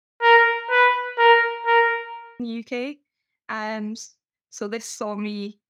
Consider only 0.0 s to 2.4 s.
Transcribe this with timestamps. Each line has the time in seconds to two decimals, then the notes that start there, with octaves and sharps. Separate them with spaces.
0.23 A#4
0.71 B4
1.19 A#4
1.67 A#4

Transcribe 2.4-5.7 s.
the UK. And so this saw me